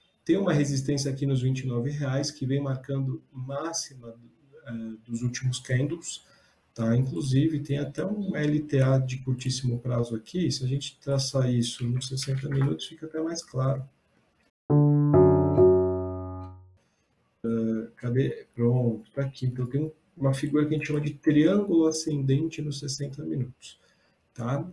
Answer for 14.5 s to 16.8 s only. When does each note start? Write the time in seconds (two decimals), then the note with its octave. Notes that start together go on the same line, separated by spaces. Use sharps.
14.70 D3
15.13 F#2
15.57 F#2